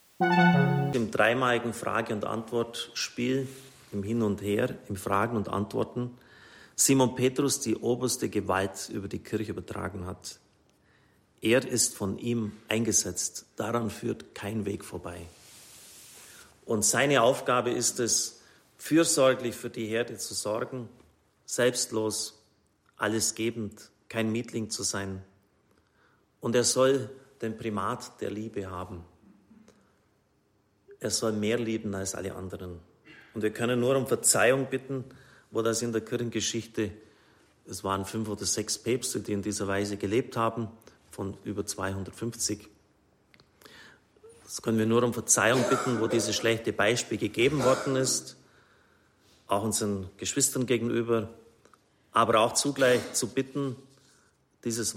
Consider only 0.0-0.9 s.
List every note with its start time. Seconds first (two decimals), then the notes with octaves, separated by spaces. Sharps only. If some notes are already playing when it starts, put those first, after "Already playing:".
0.20 F3 F#5
0.30 A5
0.37 F3 F#5
0.53 C#3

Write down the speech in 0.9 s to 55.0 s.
im dreimaligen Frage- und Antwortspiel im Hin und Her, im Fragen und Antworten, Simon Petrus die oberste Gewalt über die Kirche übertragen hat. Er ist von ihm eingesetzt. Daran führt kein Weg vorbei. Und seine Aufgabe ist es, fürsorglich für die Herde zu sorgen, selbstlos, alles gebend, kein Mietling zu sein. Und er soll den Primat der Liebe haben. Er soll mehr lieben als alle anderen. Und wir können nur um Verzeihung bitten, wo das in der Kirchengeschichte, es waren fünf oder sechs Päpste, die in dieser Weise gelebt haben, von über 250. Das können wir nur um Verzeihung bitten, wo dieses schlechte Beispiel gegeben worden ist, auch unseren Geschwistern gegenüber, aber auch zugleich zu bitten, dieses